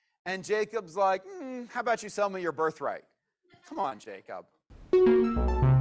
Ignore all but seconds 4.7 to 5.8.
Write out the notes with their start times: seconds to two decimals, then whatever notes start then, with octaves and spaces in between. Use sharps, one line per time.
4.93 F#4
5.06 A#3
5.24 E6
5.36 B1
5.48 A5
5.62 C3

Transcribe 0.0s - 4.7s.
And Jacob's like, mm, How about you sell me your birthright? Come on, Jacob.